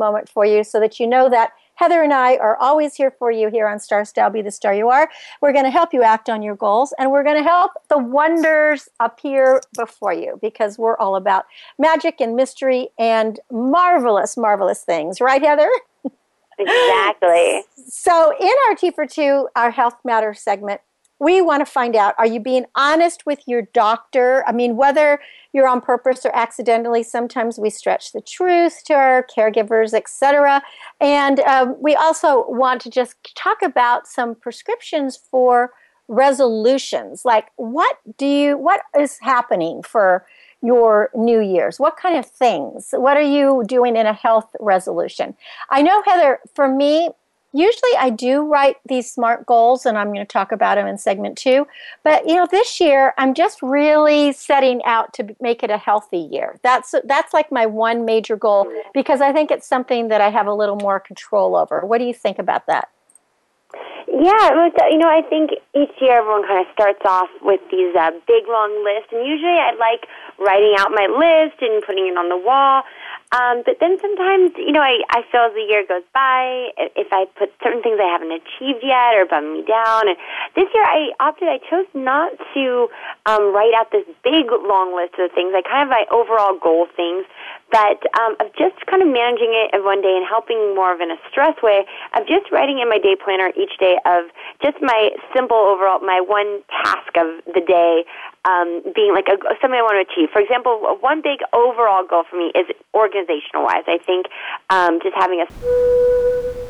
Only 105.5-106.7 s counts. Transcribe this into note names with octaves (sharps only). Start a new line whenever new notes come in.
B4